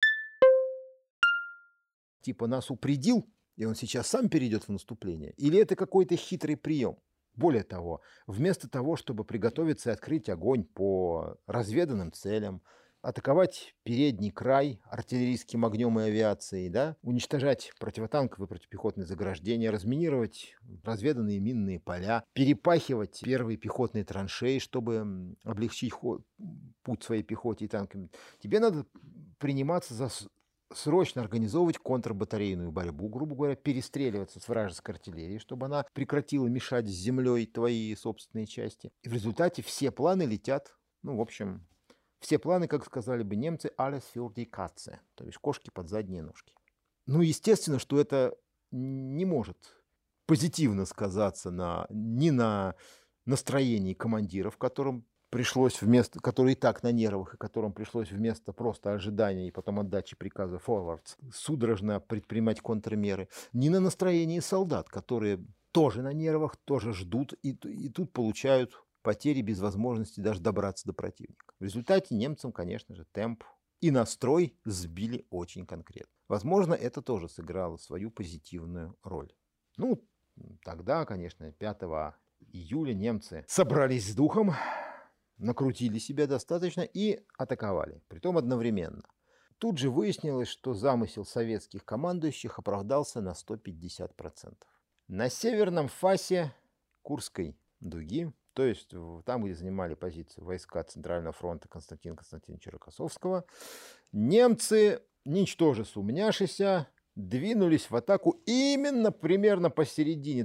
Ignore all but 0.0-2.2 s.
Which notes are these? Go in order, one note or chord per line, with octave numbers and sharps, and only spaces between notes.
A6
C5
F6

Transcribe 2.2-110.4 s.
типа нас упредил, и он сейчас сам перейдет в наступление? Или это какой-то хитрый прием? Более того, вместо того, чтобы приготовиться и открыть огонь по разведанным целям, атаковать передний край артиллерийским огнем и авиацией, да, уничтожать противотанковые противопехотные заграждения, разминировать разведанные минные поля, перепахивать первые пехотные траншеи, чтобы облегчить ход, путь своей пехоте и танкам. Тебе надо приниматься за срочно организовывать контрбатарейную борьбу, грубо говоря, перестреливаться с вражеской артиллерией, чтобы она прекратила мешать с землей твои собственные части. И в результате все планы летят, ну, в общем, все планы, как сказали бы немцы, alles für die Katze, то есть кошки под задние ножки. Ну, естественно, что это не может позитивно сказаться на, ни на настроении командиров, которым пришлось вместо, который и так на нервах, и которым пришлось вместо просто ожидания и потом отдачи приказа forwards судорожно предпринимать контрмеры, ни на настроении солдат, которые тоже на нервах, тоже ждут и, и тут получают потери без возможности даже добраться до противника. В результате немцам, конечно же, темп и настрой сбили очень конкретно. Возможно, это тоже сыграло свою позитивную роль. Ну, тогда, конечно, 5 июля немцы собрались с духом, накрутили себя достаточно и атаковали, притом одновременно. Тут же выяснилось, что замысел советских командующих оправдался на 150%. На северном фасе Курской дуги, то есть там, где занимали позиции войска Центрального фронта Константина Константиновича Рокоссовского, немцы, ничтоже сумняшися, двинулись в атаку именно примерно посередине